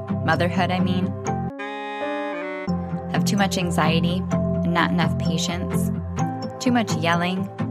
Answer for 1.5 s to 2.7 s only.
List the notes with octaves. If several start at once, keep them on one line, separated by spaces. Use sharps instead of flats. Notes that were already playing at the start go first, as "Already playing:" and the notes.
Already playing: C#4
G#3
D4
F3
F#3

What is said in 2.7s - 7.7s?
Have too much anxiety and not enough patience? Too much yelling,